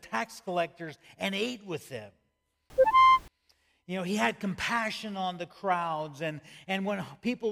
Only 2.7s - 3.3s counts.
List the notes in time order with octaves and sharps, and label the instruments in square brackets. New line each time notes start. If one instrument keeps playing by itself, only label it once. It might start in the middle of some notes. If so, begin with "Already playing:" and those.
[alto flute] C5
A5
C6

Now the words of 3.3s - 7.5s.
You know, he had compassion on the crowds, and, and when people